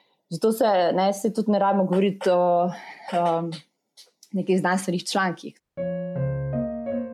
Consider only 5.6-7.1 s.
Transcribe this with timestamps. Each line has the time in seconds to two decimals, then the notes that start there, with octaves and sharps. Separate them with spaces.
5.77 F3 C#5
6.15 C#2 C5
6.53 A#3 D#5
6.86 C#5
6.92 A#3 C5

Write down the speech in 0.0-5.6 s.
Zato se ne, se tudi ne rabimo govoriti o um, nekih znanstvenih člankih.